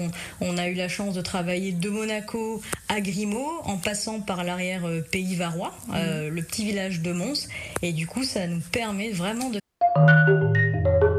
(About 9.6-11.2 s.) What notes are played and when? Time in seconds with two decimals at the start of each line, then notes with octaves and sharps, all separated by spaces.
9.81 F5
9.96 D#3
10.08 F#6
10.27 G4
10.41 A2
10.55 A#6
10.74 F2
10.85 C#5
11.02 G#4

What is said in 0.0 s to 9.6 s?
on, on a eu la chance de travailler de Monaco à Grimaud en passant par l'arrière euh, pays varois, euh, le petit village de Mons, et du coup, ça nous permet vraiment de